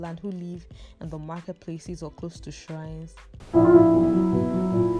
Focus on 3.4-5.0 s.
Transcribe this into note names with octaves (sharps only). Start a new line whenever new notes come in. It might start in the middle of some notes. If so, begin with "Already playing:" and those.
A#1 E4
F4
A#1 E4
B1
F#3
B2
F#3
A#2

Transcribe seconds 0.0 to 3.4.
land who live in the marketplaces or close to shrines,